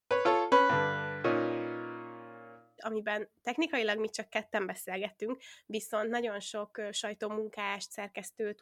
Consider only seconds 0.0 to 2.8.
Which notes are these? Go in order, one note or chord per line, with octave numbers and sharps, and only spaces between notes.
B4 C#5
F4 A4 C#5
C#4 B4
G2 D3
A#2 C#4 D#4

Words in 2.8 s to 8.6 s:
amiben technikailag mi csak ketten beszélgettünk, viszont nagyon sok sajtómunkást, szerkesztőt,